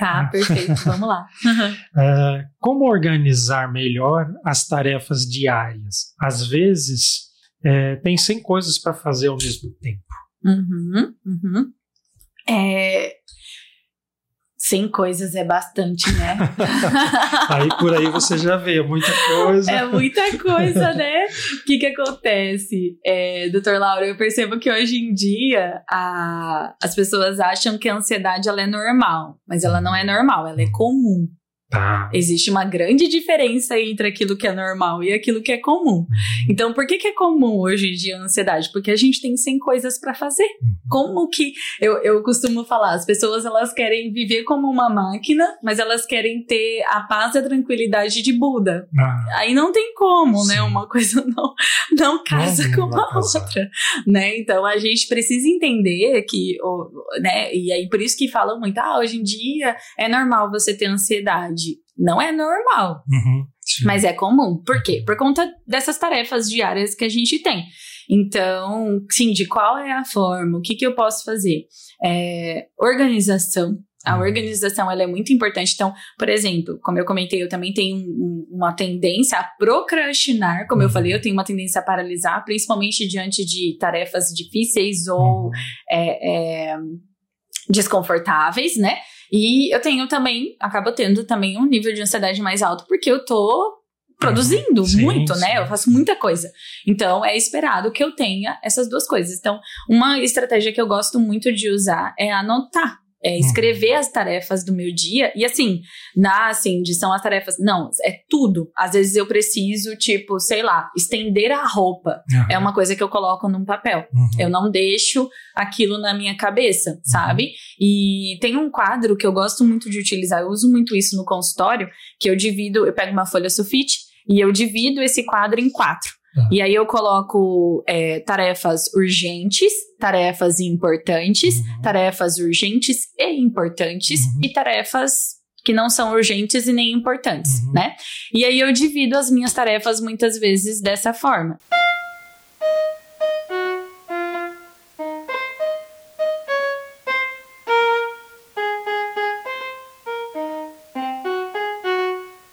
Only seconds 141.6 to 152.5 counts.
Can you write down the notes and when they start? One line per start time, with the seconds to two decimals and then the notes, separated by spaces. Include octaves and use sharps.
141.72 F5
142.62 D#5
143.21 D#5
143.50 F#4
144.10 F4
144.99 D#4
145.29 C5
145.60 D#5
146.19 D#5
146.48 C#5
147.07 C5
147.68 A#4
148.57 G#4
148.87 G#4
149.16 G#4
149.46 C5
150.07 A#4
150.35 D#4
150.96 C4
151.25 F#4
151.55 G#4
151.84 F#4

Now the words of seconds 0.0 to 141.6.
Tá, perfeito. Vamos lá. É, como organizar melhor as tarefas diárias? Às vezes, é, tem 100 coisas para fazer ao mesmo tempo. Uhum, uhum. É, 100 coisas é bastante, né? Aí por aí você já vê muita coisa. É muita coisa, né? O que que acontece? É, doutor Laura, eu percebo que hoje em dia a- as pessoas acham que a ansiedade ela é normal, mas ela não é normal, ela é comum. Tá. Existe uma grande diferença entre aquilo que é normal e aquilo que é comum. Uhum. Então, por que, que é comum hoje em dia a ansiedade? Porque a gente tem 100 coisas para fazer. Uhum. Como que eu, eu costumo falar, as pessoas elas querem viver como uma máquina, mas elas querem ter a paz e a tranquilidade de Buda. Ah, Aí não tem como, né? Sim. Uma coisa não, não casa Não, não com a outra, né? Então a gente precisa entender que, né? E aí por isso que falam muito, ah, hoje em dia é normal você ter ansiedade. Não é normal, uhum, mas é comum. Por quê? Por conta dessas tarefas diárias que a gente tem. Então, sim, de qual é a forma? O que, que eu posso fazer? É, organização. A Uhum. organização ela é muito importante. Então, por exemplo, como eu comentei, eu também tenho um- um- uma tendência a procrastinar. Como eu Uhum. falei, eu tenho uma tendência a paralisar, principalmente diante de tarefas difíceis ou Uhum. é, é, desconfortáveis, né? E eu tenho também, acabo tendo também um nível de ansiedade mais alto, porque eu tô produzindo Uhum. Sim, muito, sim. né? Eu faço muita coisa. Então, é esperado que eu tenha essas duas coisas. Então, uma estratégia que eu gosto muito de usar é anotar. É Uhum. escrever as tarefas do meu dia. E assim, na assim, de são as tarefas. Não, é tudo. Às vezes eu preciso, tipo, sei lá, estender a roupa. Aham. É uma coisa que eu coloco num papel. Uhum. Eu não deixo aquilo na minha cabeça, sabe? E tem um quadro que eu gosto muito de utilizar, eu uso muito isso no consultório, que eu divido, eu pego uma folha sulfite e eu divido esse quadro em quatro. Tá. E aí eu coloco é, tarefas urgentes, tarefas importantes, Uhum. tarefas urgentes e importantes Uhum. e tarefas que não são urgentes e nem importantes, Uhum. né? E aí eu divido as minhas tarefas muitas vezes dessa forma.